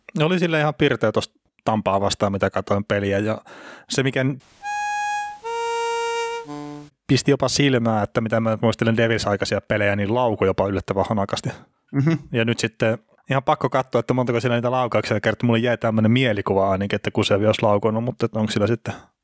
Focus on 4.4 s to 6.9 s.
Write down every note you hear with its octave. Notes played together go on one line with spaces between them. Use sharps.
G#5
A#4
D3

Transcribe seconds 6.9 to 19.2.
pisti jopa silmää, että mitä mä muistelen Devils-aikaisia pelejä, niin lauko jopa yllättävän hanakasti. Mm-hmm. Ja nyt sitten ihan pakko katsoa, että montako siellä niitä laukauksia kertoo. Mulle jäi tämmöinen mielikuva ainakin, että Kusevi olisi laukonut, mutta onko sillä sitten